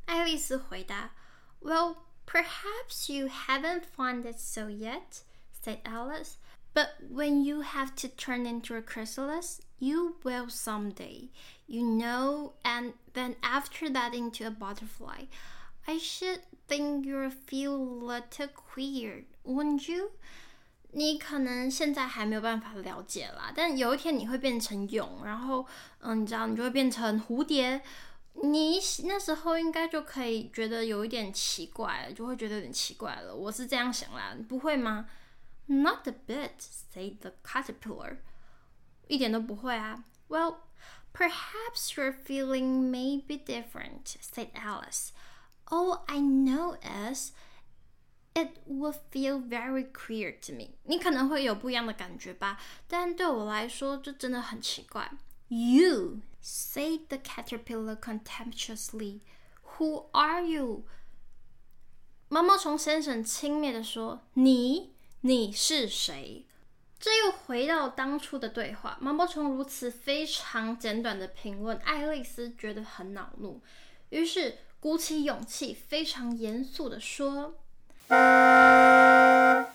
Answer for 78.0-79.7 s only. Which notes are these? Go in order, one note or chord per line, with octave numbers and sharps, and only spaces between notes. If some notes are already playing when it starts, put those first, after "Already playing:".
C4 A#4 F5 F#5